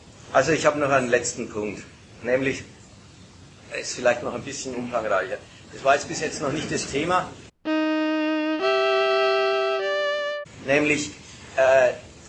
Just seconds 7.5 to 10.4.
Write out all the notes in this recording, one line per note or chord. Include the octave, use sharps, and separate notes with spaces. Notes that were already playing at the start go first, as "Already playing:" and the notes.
D#4
G4 E5
D5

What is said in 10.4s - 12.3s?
nämlich äh,